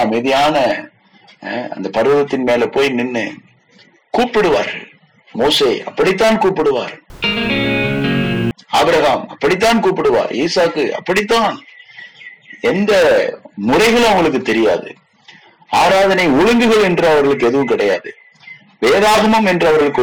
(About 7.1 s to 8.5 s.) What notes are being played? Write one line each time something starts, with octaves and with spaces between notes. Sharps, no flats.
G#3 A#4
A#3
A#2
C#4
G#3
C#3
F#3 A#3
A#2